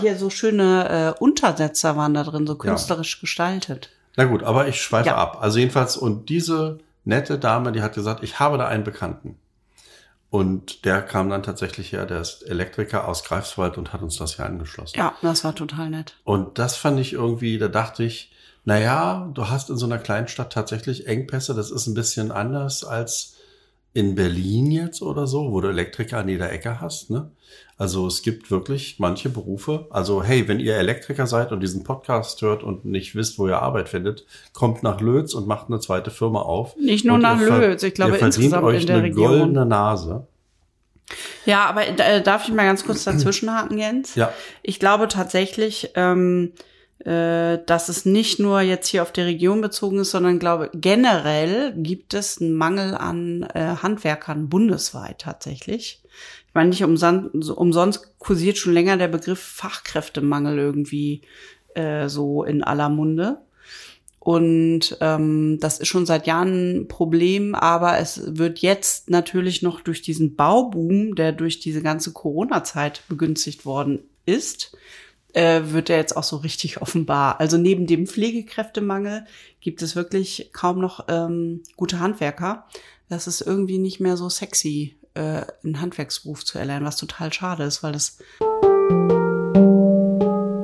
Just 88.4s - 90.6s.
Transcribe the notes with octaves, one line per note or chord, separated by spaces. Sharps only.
A4
G4
F3
A#4
G3
G#4